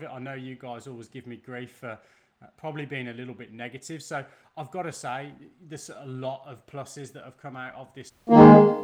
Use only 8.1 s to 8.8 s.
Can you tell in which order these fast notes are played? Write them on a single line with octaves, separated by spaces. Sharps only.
A#3 D#3 G#3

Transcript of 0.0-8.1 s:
it. I know you guys always give me grief for uh, probably being a little bit negative. So I've got to say, there's a lot of pluses that have come out of this